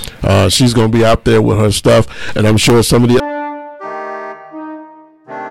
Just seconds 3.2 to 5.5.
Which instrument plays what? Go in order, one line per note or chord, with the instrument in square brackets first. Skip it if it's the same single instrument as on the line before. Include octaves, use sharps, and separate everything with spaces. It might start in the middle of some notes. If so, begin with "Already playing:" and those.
Already playing: [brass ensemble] D4
[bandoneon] D#3 A3 D#4 G4
[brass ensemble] D#4
[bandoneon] C3 D#3 A3 D4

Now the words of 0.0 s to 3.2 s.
Uh, she's gonna be out there with her stuff, and I'm sure some of the